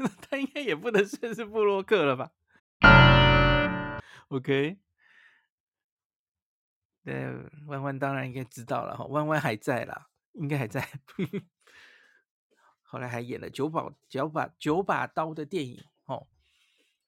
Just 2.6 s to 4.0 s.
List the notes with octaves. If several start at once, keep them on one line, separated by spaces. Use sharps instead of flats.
F1 A2 F#3 C#4 D4 F6